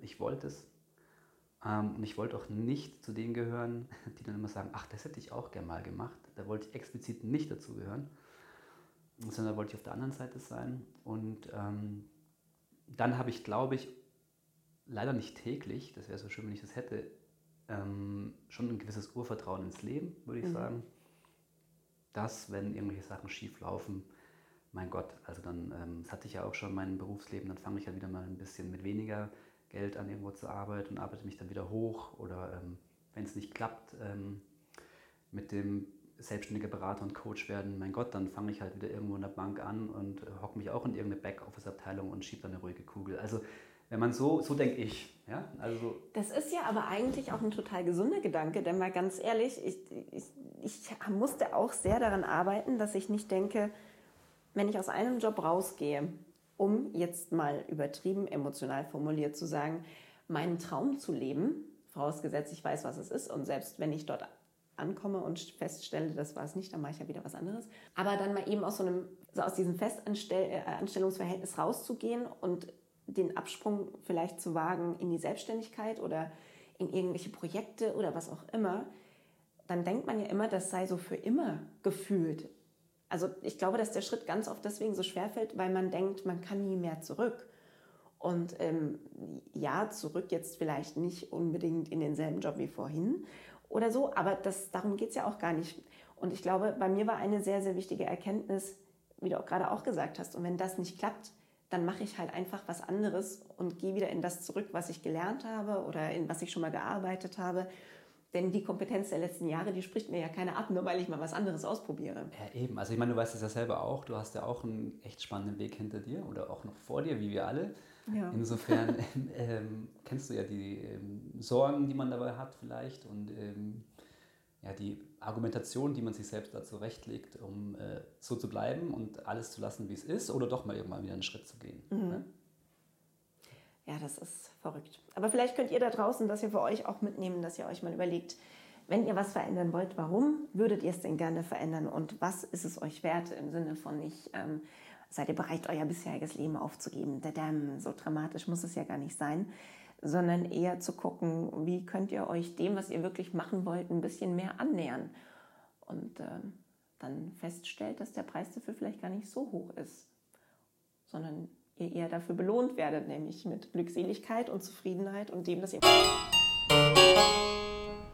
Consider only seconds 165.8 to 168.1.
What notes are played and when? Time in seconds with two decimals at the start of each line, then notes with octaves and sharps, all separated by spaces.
165.83 E4 F#4 G#4 D5 F5 G#5
166.00 B5 D#6
166.33 A#5
166.70 D3 A#4 C6
166.95 C#4 F#4 G4 G#5 A#5 B5
167.16 G#3 G#5 C#6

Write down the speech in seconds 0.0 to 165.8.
Ich wollte es. Ähm, und ich wollte auch nicht zu denen gehören, die dann immer sagen, ach, das hätte ich auch gern mal gemacht. Da wollte ich explizit nicht dazu gehören, sondern da wollte ich auf der anderen Seite sein. Und ähm, dann habe ich, glaube ich, leider nicht täglich, das wäre so schön, wenn ich das hätte, ähm, schon ein gewisses Urvertrauen ins Leben, würde ich mhm. sagen. Dass, wenn irgendwelche Sachen schief laufen, mein Gott, also dann, ähm, das hatte ich ja auch schon in meinem Berufsleben, dann fange ich ja wieder mal ein bisschen mit weniger Geld an irgendwo zu arbeiten und arbeite mich dann wieder hoch. Oder ähm, wenn es nicht klappt ähm, mit dem selbstständiger Berater und Coach werden, mein Gott, dann fange ich halt wieder irgendwo in der Bank an und äh, hocke mich auch in irgendeine Backoffice-Abteilung und schiebe dann eine ruhige Kugel. Also wenn man so, so denke ich. Ja? Also das ist ja aber eigentlich auch ein total gesunder Gedanke, denn mal ganz ehrlich, ich, ich, ich musste auch sehr daran arbeiten, dass ich nicht denke, wenn ich aus einem Job rausgehe, um jetzt mal übertrieben emotional formuliert zu sagen, meinen Traum zu leben, vorausgesetzt ich weiß, was es ist und selbst wenn ich dort ankomme und feststelle, das war es nicht, dann mache ich ja wieder was anderes. Aber dann mal eben aus so einem, so aus diesem Festanstellungsverhältnis äh, rauszugehen und den Absprung vielleicht zu wagen in die Selbstständigkeit oder in irgendwelche Projekte oder was auch immer, dann denkt man ja immer, das sei so für immer gefühlt. Also ich glaube, dass der Schritt ganz oft deswegen so schwer fällt, weil man denkt, man kann nie mehr zurück. Und ähm, ja, zurück jetzt vielleicht nicht unbedingt in denselben Job wie vorhin oder so, aber das, darum geht es ja auch gar nicht. Und ich glaube, bei mir war eine sehr, sehr wichtige Erkenntnis, wie du auch gerade auch gesagt hast. Und wenn das nicht klappt, dann mache ich halt einfach was anderes und gehe wieder in das zurück, was ich gelernt habe oder in was ich schon mal gearbeitet habe. Denn die Kompetenz der letzten Jahre, die spricht mir ja keiner ab, nur weil ich mal was anderes ausprobiere. Ja, eben. Also ich meine, du weißt es ja selber auch. Du hast ja auch einen echt spannenden Weg hinter dir oder auch noch vor dir, wie wir alle. Ja. Insofern ähm, kennst du ja die ähm, Sorgen, die man dabei hat vielleicht und ähm, ja, die Argumentation, die man sich selbst da zurechtlegt, um äh, so zu bleiben und alles zu lassen, wie es ist oder doch mal irgendwann wieder einen Schritt zu gehen. Mhm. Ne? Ja, das ist verrückt. Aber vielleicht könnt ihr da draußen das ja für euch auch mitnehmen, dass ihr euch mal überlegt, wenn ihr was verändern wollt, warum würdet ihr es denn gerne verändern und was ist es euch wert im Sinne von nicht, ähm, seid ihr bereit, euer bisheriges Leben aufzugeben? Dadam, so dramatisch muss es ja gar nicht sein, sondern eher zu gucken, wie könnt ihr euch dem, was ihr wirklich machen wollt, ein bisschen mehr annähern und äh, dann feststellt, dass der Preis dafür vielleicht gar nicht so hoch ist, sondern ihr eher dafür belohnt werdet, nämlich mit Glückseligkeit und Zufriedenheit und dem, dass ihr